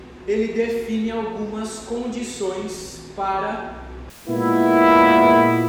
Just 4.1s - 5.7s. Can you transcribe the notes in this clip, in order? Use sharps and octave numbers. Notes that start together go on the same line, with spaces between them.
A#2 G#3 A#3 B3 E4